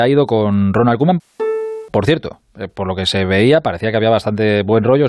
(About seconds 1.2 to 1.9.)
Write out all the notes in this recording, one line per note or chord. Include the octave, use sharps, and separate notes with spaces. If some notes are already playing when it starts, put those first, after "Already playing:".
A4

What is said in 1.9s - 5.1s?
Por cierto, eh, por lo que se veía, parecía que había bastante buen rollo, o